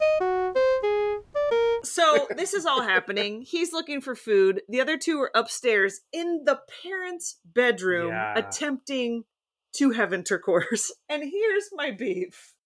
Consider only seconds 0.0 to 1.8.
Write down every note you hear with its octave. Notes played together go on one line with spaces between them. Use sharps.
D#5
F#4
C5
G#4
D5
A#4